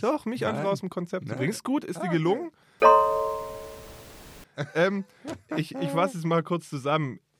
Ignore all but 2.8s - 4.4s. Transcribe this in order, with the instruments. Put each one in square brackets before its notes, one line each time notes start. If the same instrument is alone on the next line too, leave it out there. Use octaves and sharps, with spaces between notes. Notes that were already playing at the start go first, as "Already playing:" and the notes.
[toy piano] A4 C#5 D#5 A#5 C6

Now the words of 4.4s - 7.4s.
Ähm, ich ich fasse es mal kurz zusammen.